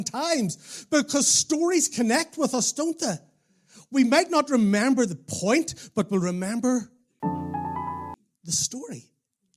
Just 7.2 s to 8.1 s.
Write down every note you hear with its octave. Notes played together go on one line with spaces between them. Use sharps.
F2 D3 F3 A5
G#5
A5
B5
B5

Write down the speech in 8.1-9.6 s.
the story.